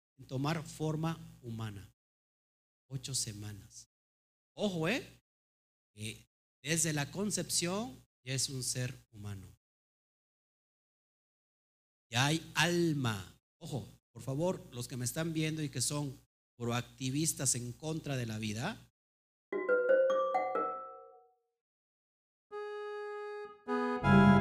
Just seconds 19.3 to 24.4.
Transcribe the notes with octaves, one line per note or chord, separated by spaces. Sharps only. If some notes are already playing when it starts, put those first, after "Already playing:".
F#4
B4
C5
D6
F#5
A#4
G#4
B3 G#4
F#1 G#2 G3 E4 F5 G#5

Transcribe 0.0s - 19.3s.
en tomar forma humana. 8 semanas. Ojo, ¿eh? Desde la concepción ya es un ser humano. Ya hay alma. Ojo, por favor, los que me están viendo y que son proactivistas en contra de la vida,